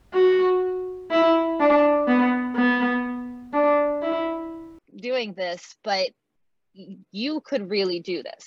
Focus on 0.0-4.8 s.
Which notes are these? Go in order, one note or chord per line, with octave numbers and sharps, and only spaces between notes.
F#4
E4
D4
B3
B3
D4
E4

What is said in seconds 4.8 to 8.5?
doing this, but you could really do this.